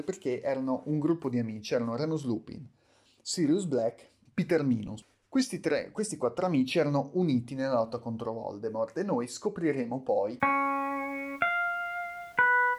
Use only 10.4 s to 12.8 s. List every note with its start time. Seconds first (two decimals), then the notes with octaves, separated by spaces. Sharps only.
10.43 C#4
11.42 F5
12.39 B4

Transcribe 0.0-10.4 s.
perché erano un gruppo di amici, erano Remus Lupin, Sirius Black, Peter Minus. Questi, tre, questi quattro amici erano uniti nella lotta contro Voldemort e noi scopriremo poi